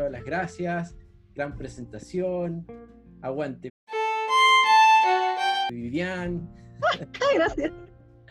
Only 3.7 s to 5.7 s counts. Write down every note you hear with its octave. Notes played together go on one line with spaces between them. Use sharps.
A4
C6
A5
F#4
G5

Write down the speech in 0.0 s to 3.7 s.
las gracias. Gran presentación. Aguante